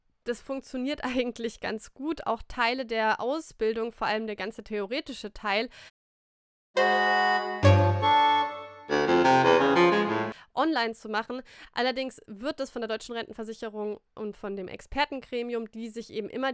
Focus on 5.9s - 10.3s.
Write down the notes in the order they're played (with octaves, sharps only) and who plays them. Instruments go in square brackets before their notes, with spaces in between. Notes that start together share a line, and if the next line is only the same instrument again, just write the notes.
[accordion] G#3 F#4 B5 [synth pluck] C5
[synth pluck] G2 C#5 D7 [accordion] F3
[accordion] D4 A4 C#6
[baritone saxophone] D2
F2
C3
E2
C#3
F3
G#3
A2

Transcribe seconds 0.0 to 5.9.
das funktioniert eigentlich ganz gut, auch Teile der Ausbildung, vor allem der ganze theoretische Teil,